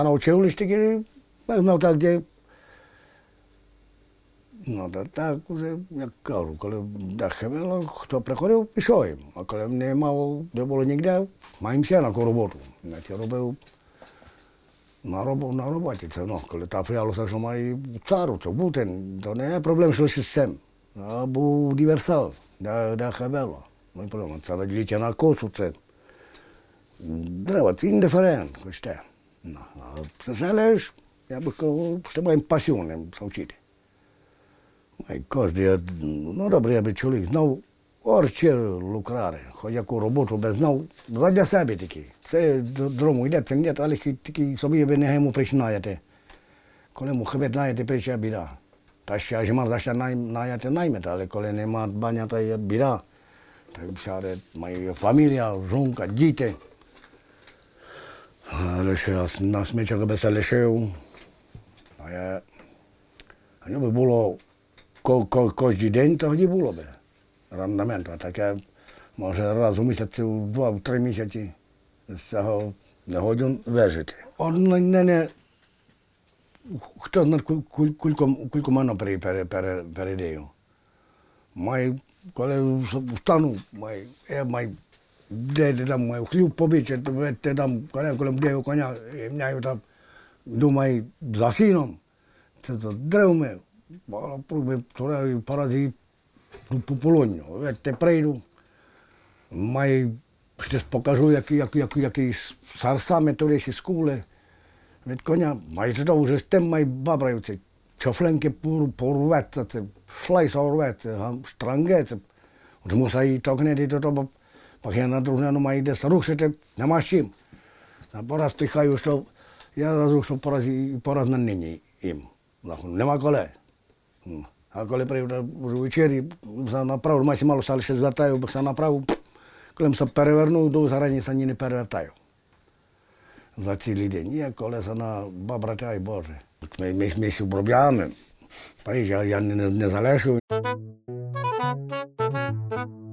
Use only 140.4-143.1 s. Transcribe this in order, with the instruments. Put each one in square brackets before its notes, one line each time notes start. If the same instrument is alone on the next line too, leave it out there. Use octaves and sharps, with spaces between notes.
[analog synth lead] A2 [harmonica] A3 A4
[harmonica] B3 B4
[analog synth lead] B2
[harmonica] C#5
B4
A4
[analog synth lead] C#3 [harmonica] B3 B4
[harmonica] C#4 C#5
[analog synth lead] B2 [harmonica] A3 A4
[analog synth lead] C#3
[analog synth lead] B2 [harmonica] C#4
[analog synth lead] A2
[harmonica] A3
[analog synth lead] A2 [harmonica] B3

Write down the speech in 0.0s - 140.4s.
навчив лише тільки, я знав так, де. Ну, та так уже, як кажу, коли дахи було, хто приходив, пішов їм. А коли не мав, де було ніде, маємо ще на яку роботу. Значить, робив на, роб, на роботі це, ну, коли та приялося, що має цару, це бути, то не є проблем, що з цим. А був універсал, де, де хабело. Ну, і проблема, це відліття на косу, це Треба, це індиферент, хоч те. Ну, а це залежиш, я би сказав, що моїм пасіонним вчити. І кожен, ну добре, я би чоловік знав, орче лукрари, хоч яку роботу би знав, задля себе тільки. Це дрому йде, це не, але тільки собі ви не йому починаєте. Коли му хребет знаєте, прича біда. Та ще аж ма за що наяти наймете, але коли нема дбання, то є біда. Так сяде моя фамілія, жонка, діти. Але ще на смічок би се лишив. А я... А би було ко, ко, кожен день, тоді було би рандамент. А таке, може, раз у місяць, в два-три місяці з цього не годин вижити. Он не, не, хто знає, кілько, кілько мене пере, пере, пере, передаю. Май, коли встану, май, я май де ти там маю хліб побиче, ти там коли, бдію коня, і міняю там, думаю, за сіном, це то древми, проби, туди по полоню. Те прийду, маю, щось покажу, як, як, як, якийсь сарсами турисі скули, від коня, майже то з тим май бабраються, чофленки порветься, це шлайса орветься, штранге, тому що і токнети до того, поки на дружину має десь рушити, нема з чим. А пораз тихаю, що я разу, що пораз, пораз на нині їм. Нема коли. А коли прийду ввечері, направо, масі мало стали ще звертаю, бо все направо, коли се перевернув, до зарані сані не перевертаю. За цілий день. Я колеса на бабрати, ай Боже. Ми, ми, ми ще обробляємо. Я, я не, не залишив